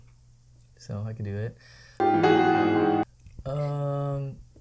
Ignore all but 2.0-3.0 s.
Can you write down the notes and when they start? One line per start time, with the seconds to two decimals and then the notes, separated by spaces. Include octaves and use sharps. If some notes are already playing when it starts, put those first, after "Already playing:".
Already playing: G#2 F4 G4
2.13 E3
2.23 F#4 G#4
2.34 E3
2.55 G#2
2.76 G#2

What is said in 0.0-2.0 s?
so I could do it.